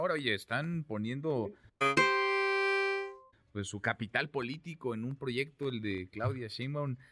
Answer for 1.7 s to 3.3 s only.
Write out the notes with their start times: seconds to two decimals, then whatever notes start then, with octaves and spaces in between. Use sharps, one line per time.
1.81 C#3
1.97 G4 C5